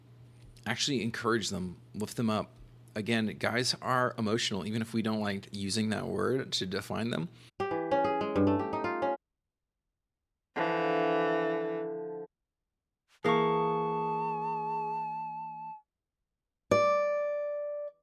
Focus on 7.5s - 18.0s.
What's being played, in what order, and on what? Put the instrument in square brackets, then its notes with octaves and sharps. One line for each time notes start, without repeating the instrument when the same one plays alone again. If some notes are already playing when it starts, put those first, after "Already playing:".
[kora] G4
E3
C#4
G#4
G#3
G2
A3
G4
D#4
F4
C#4
[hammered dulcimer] D3 F3 [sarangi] E3
[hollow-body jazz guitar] E3 A#3 [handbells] G#4 C#6 [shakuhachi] A5
[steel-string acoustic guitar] D5